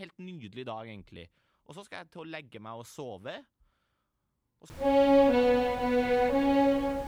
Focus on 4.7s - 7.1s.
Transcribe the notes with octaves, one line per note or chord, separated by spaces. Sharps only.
C#4
B3
B3
C#4